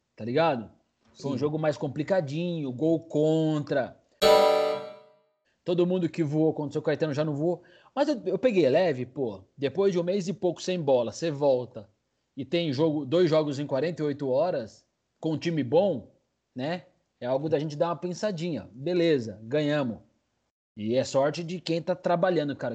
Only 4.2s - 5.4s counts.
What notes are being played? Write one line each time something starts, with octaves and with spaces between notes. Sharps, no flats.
B2 G3 D4 A4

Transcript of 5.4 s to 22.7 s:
Todo mundo que voou contra o seu Caetano já não voou. Mas eu, eu peguei leve, pô. Depois de um mês e pouco sem bola, você volta e tem jogo, dois jogos em 48 horas, com um time bom, né? É algo da gente dar uma pensadinha. Beleza, ganhamos. E é sorte de quem tá trabalhando, cara.